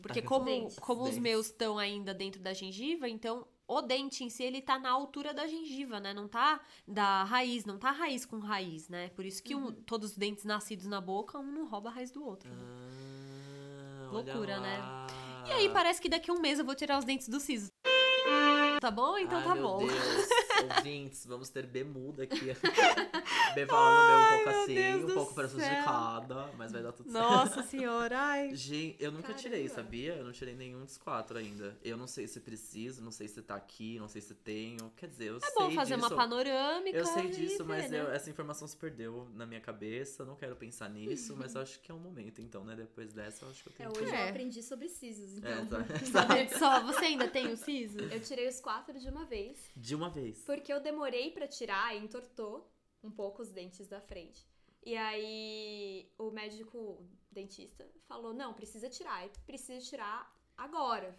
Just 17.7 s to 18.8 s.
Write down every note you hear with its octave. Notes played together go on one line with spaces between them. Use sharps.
C5
D4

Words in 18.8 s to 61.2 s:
tá bom? Então Ai, tá meu bom. Deus, ouvintes, vamos ter B muda aqui. B falando meu um pouco meu assim, Deus um pouco prejudicada, mas vai dar tudo certo. Nossa senhora, ai. Gente, eu nunca Caramba. tirei, sabia? Eu não tirei nenhum dos quatro ainda. Eu não sei se preciso, não sei se tá aqui, não sei se tenho. Quer dizer, eu É sei bom fazer disso. uma panorâmica. Eu sei disso, mas né? eu- essa informação se perdeu na minha cabeça. Não quero pensar nisso, mas eu acho que é um momento, então, né? Depois dessa, eu acho que eu É, tenho hoje que. eu É. aprendi sobre sisos, então. É, tá- Tá só? Você ainda tem o siso? Eu tirei os quatro de uma vez, De uma vez. porque eu demorei pra tirar e entortou um pouco os dentes da frente. E aí o médico o dentista falou: não, precisa tirar, e precisa tirar agora.